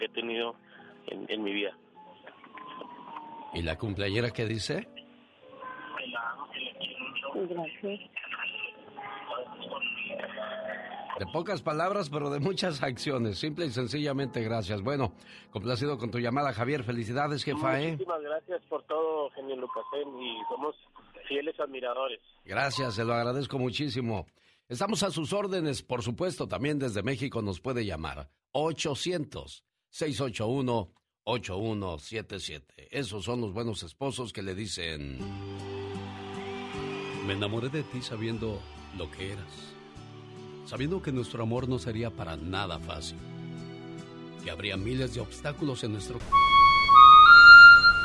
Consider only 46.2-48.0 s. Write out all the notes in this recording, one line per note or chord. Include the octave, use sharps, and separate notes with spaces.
C#6
D#6
F6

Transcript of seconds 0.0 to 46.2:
he tenido en, en mi vida. ¿Y la cumpleañera qué dice? Que la amo, que la quiero mucho. Gracias. De pocas palabras, pero de muchas acciones. Simple y sencillamente gracias. Bueno, complacido con tu llamada, Javier. Felicidades, jefa, ¿eh? Muchísimas gracias por todo, genio Lucasén, y somos fieles admiradores. Gracias, se lo agradezco muchísimo. Estamos a sus órdenes, por supuesto, también desde México nos puede llamar. 800-681-8177. Esos son los buenos esposos que le dicen... Me enamoré de ti sabiendo lo que eras, sabiendo que nuestro amor no sería para nada fácil, que habría miles de obstáculos en nuestro